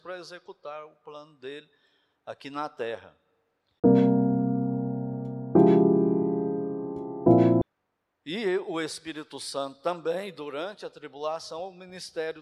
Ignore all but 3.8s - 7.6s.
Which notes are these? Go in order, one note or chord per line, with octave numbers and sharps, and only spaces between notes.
C3 G3 A#3
C#3 F3 G#3 E4 G4
A#2 F3 C4 E4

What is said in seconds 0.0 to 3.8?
para executar o plano dele aqui na terra.